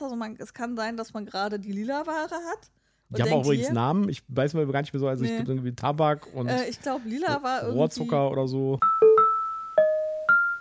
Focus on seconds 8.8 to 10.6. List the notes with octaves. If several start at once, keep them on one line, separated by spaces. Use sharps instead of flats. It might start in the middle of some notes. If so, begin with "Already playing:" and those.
E6
A4
E6
D#5
F6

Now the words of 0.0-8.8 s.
Also man, es kann sein, dass man gerade die lila Ware hat. Und Die haben auch übrigens Namen. Ich weiß mal gar nicht mehr so. Also, Nee. es gibt irgendwie Tabak und Äh, ich glaube, lila war irgendwie Rohrzucker oder so.